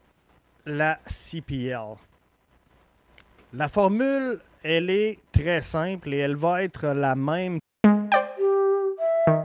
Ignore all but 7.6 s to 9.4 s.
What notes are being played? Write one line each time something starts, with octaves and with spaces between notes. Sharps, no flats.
G#3
C5 D5 G5
G4
E5
D#3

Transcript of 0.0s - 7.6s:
la CPL. La formule, elle est très simple et elle va être la même